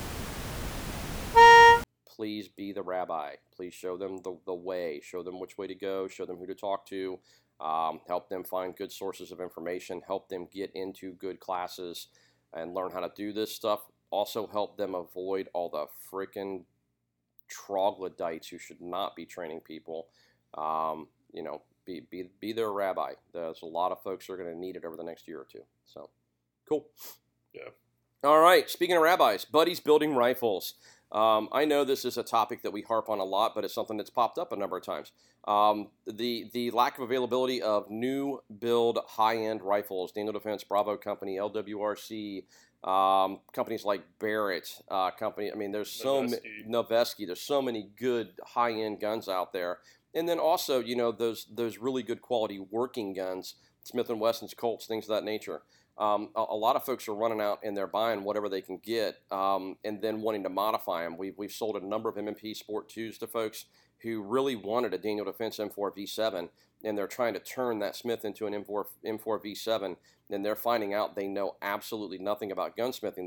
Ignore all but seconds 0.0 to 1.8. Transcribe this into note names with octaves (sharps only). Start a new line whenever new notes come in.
A#4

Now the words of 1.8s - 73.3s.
please be the rabbi. Please show them the, the way, show them which way to go, show them who to talk to, um, help them find good sources of information, help them get into good classes and learn how to do this stuff. Also, help them avoid all the freaking troglodytes who should not be training people. Um, you know, be, be, be their rabbi. There's a lot of folks who are going to need it over the next year or two. So, cool. Yeah. All right. Speaking of rabbis, buddies building rifles. Um, I know this is a topic that we harp on a lot, but it's something that's popped up a number of times. Um, the the lack of availability of new build high end rifles, Daniel Defense, Bravo Company, LWRC, um, companies like Barrett, uh, company. I mean, there's so many Noveske. There's so many good high end guns out there, and then also you know those those really good quality working guns, Smith and Wesson's, Colts, things of that nature. Um, a, a, lot of folks are running out and they're buying whatever they can get um, and then wanting to modify them. We've, we've sold a number of M&P Sport 2s to folks who really wanted a Daniel Defense M4 V7 and they're trying to turn that Smith into an M4, M4 V7 and they're finding out they know absolutely nothing about gunsmithing.